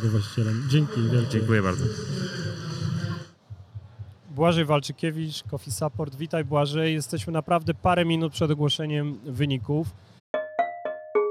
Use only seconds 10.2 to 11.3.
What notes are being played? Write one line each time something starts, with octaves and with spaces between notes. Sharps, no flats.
D#5
F5
D#5
G#4